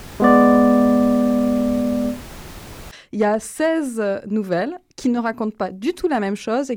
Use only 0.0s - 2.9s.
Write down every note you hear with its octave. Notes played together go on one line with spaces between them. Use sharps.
G#3 B3 D5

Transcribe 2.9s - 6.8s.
Il y a 16 nouvelles qui ne racontent pas du tout la même chose et